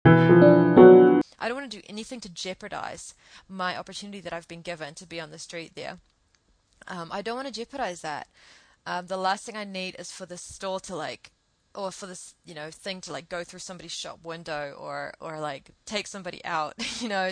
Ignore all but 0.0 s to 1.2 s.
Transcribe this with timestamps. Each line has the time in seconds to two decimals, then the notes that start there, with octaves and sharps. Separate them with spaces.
0.05 B2 E3
0.29 F3
0.42 D4
0.76 F#3 B3